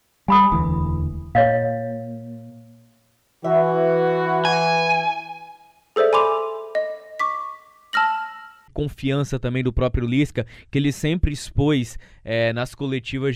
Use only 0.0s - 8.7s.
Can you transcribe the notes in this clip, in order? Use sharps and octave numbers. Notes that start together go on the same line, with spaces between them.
G3 G#5 B5 D#6
E1 D2 E3
A#2 C#5 D#5 F5
E3 F#4 E5
G#5
G#4 A4 C5 D5 E5
G#5 B5 C6 D6 F7
D#5
C#6 D6 B6
A5 E6 F6 A#6 F#7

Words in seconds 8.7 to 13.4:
confiança também do próprio Lisca, que ele sempre expôs é, nas coletivas